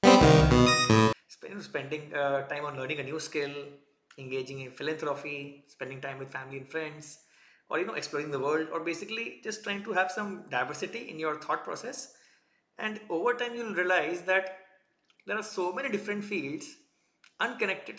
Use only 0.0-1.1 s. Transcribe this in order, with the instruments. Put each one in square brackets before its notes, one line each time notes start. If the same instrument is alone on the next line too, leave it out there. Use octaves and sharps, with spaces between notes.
[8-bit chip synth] G3 B3 C4
C2 D#3
B2
D#6 A#6
A2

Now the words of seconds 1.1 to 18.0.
spend, spending uh, time on learning a new skill, engaging in philanthropy, spending time with family and friends, or you know exploring the world, or basically just trying to have some diversity in your thought process. And over time, you'll realize that there are so many different fields, unconnected,